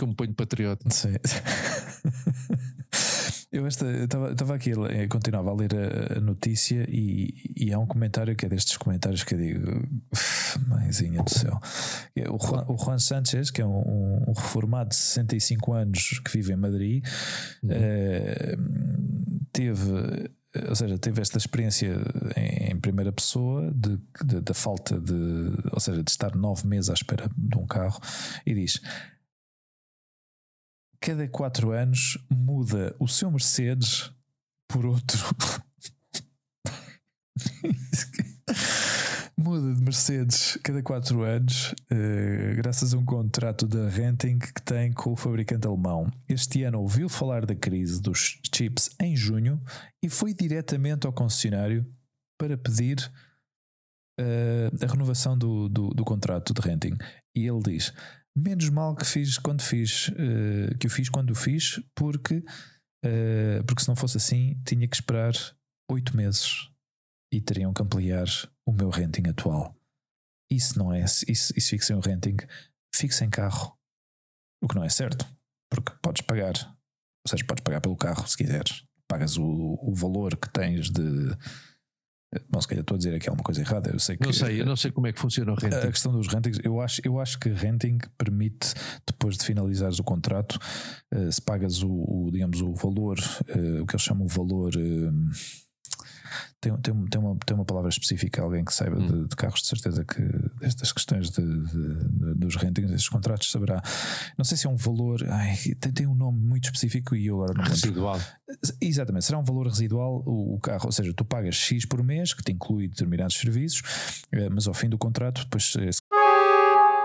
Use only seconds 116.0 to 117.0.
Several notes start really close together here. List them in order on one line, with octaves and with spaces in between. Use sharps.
G#4 C#5 G#5 G4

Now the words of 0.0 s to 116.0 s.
eu me ponho patriota. Sim. eu estava aqui, eu continuava a ler a, a notícia e, e, há um comentário que é destes comentários que eu digo, mãezinha do céu. É o Juan, o Juan Sanchez, que é um, um, reformado de 65 anos que vive em Madrid, uhum. uh, teve ou seja, teve esta experiência em, em primeira pessoa de, de, da falta de, ou seja, de estar nove meses à espera de um carro e diz: cada quatro anos muda o seu Mercedes por outro. muda de Mercedes cada quatro anos, uh, graças a um contrato da renting que tem com o fabricante alemão. Este ano ouviu falar da crise dos chips em junho e foi diretamente ao concessionário para pedir uh, a renovação do, do, do, contrato de renting. E ele diz: menos mal que fiz quando fiz, uh, que o fiz quando o fiz, porque, porque se não fosse assim, tinha que esperar oito meses e teriam que ampliar o meu renting atual. Isso não é, isso, isso fixa em um renting, fixa em carro. O que não é certo, porque podes pagar, ou seja, podes pagar pelo carro se quiseres. Pagas o, o valor que tens de. Bom, se calhar estou a dizer aqui alguma coisa errada. Eu sei que, não sei, eu não sei como é que funciona o renting. A questão dos rentings, eu acho, eu acho que renting permite, depois de finalizares o contrato, uh, se pagas o, o, digamos, o valor, uh, o que eles chamam o valor. Tem, tem, tem, uma, tem uma palavra específica, alguém que saiba hum. de, de, carros, de certeza que destas questões de, de, dos rentings, destes contratos, saberá. Não sei se é um valor, ai, tem, tem um nome muito específico e eu agora não Residual. Exatamente, será um valor residual o, o, carro, ou seja, tu pagas X por mês, que te inclui determinados serviços, eh, mas ao fim do contrato, depois esse